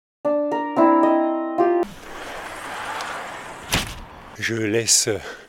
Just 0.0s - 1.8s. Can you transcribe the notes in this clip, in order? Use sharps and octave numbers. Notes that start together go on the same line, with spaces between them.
D4
A#4
C4 D4 E4
D#5
F4 G4